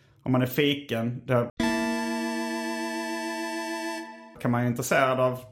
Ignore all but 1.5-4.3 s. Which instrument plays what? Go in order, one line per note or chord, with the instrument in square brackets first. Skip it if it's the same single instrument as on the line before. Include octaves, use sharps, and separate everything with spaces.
[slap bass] A#3 [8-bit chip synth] E4 A5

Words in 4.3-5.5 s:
kan man vara intresserad av